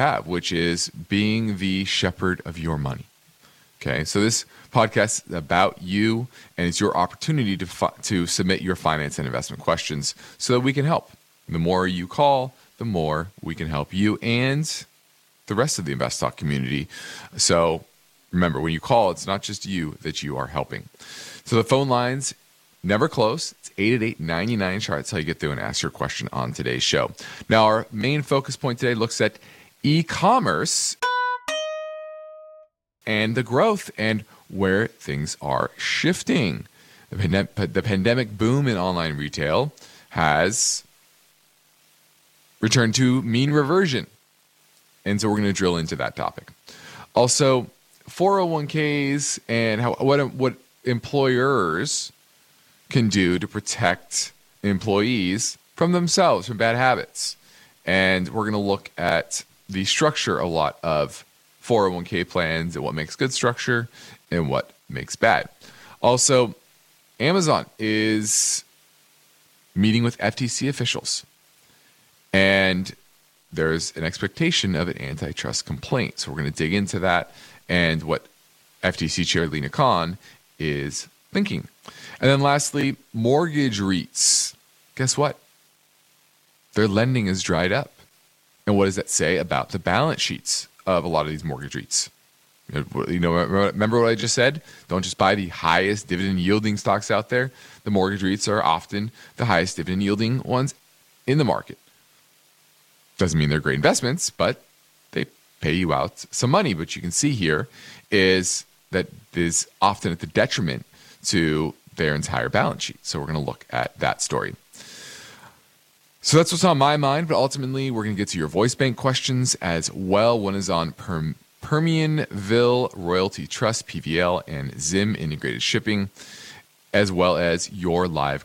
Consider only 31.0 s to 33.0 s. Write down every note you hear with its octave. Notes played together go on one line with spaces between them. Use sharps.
B4
D#5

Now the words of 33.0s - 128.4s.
and the growth and where things are shifting. The, pandem- the pandemic boom in online retail has return to mean reversion. And so we're going to drill into that topic. Also, 401ks and how, what, what employers can do to protect employees from themselves, from bad habits. And we're going to look at the structure a lot of 401k plans and what makes good structure and what makes bad. Also, Amazon is meeting with FTC officials and there's an expectation of an antitrust complaint. So we're going to dig into that and what FTC Chair Lina Khan is thinking. And then lastly, mortgage REITs. Guess what? Their lending is dried up. And what does that say about the balance sheets of a lot of these mortgage REITs? You know, remember what I just said? Don't just buy the highest dividend yielding stocks out there. The mortgage REITs are often the highest dividend yielding ones in the market. Doesn't mean they're great investments, but they pay you out some money. But you can see here is that is often at the detriment to their entire balance sheet. So we're going to look at that story. So that's what's on my mind, but ultimately we're going to get to your voice bank questions as well. One is on Perm- Permianville Royalty Trust, PVL, and Zim Integrated Shipping, as well as your live